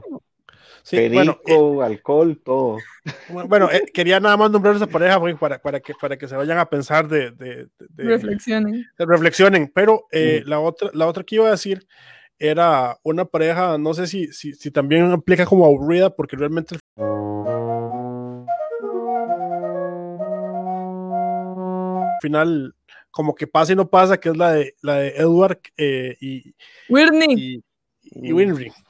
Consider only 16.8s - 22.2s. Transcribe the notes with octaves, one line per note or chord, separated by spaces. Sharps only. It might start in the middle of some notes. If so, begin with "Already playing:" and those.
G#2 C#5
A#2 D#5
F5
B2 F#5
F5
D#5
A#4
A#3 G#4
F#4
F#5
F5
F3 F5
F#5
F5
D#5
C#5
F#3 D#5
D#5
D#5
F5
F#5
F5
F#3
F#5
F5